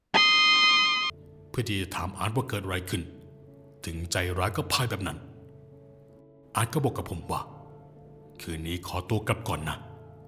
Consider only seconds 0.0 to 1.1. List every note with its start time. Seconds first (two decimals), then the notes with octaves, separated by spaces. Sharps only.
0.14 C6 D#6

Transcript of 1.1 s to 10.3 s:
เพื่อที่จะถามอาร์ตว่าเกิดอะไรขึ้นถึงใจร้ายก็พายแบบนั้นอาร์ตก็บอกกับผมว่าคืนนี้ขอตัวกลับก่อนนะ